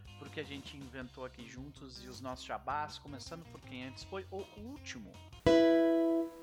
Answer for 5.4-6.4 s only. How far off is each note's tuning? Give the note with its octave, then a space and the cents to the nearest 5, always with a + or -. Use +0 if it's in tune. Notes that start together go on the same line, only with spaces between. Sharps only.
E4 +5 B4 +0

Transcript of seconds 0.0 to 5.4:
porque a gente inventou aqui juntos e os nossos jabás, começando por quem antes foi o último.